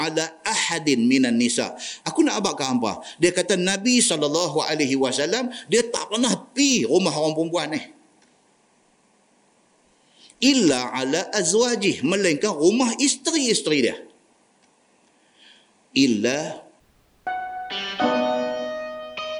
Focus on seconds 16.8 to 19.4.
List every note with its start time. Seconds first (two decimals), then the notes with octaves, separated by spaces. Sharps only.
17.27 F#5
17.71 G3
18.00 B3 D4 D#5 F#5
19.19 D#5